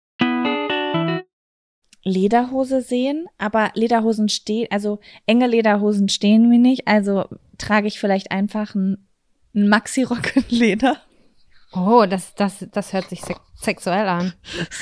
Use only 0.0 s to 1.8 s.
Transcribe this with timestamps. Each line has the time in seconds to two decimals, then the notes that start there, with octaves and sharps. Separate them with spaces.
0.21 B3 E4
0.45 D4 G#4
0.69 D4 F#4
0.94 E3 E4
1.08 F#4